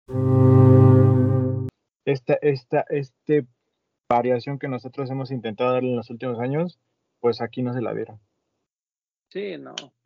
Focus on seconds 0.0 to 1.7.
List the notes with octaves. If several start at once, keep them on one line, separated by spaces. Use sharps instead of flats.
G#2 C3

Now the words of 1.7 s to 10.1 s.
esta, esta, este variación que nosotros hemos intentado darle en los últimos años, pues aquí no se la dieron. Sí, no.